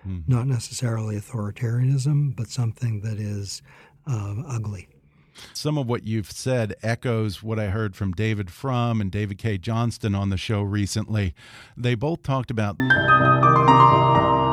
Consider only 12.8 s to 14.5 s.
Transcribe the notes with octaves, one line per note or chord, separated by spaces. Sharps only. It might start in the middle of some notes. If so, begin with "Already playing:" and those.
Already playing: C3 A6
G6
C2
D#6
C2
D#6
D#3 D6
C6
C3 A#5
C6
C2
C2 A#5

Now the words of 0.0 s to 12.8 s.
Mm-hmm. Not necessarily authoritarianism, but something that is uh, ugly. Some of what you've said echoes what I heard from David Frum and David Cay Johnston on the show recently. They both talked about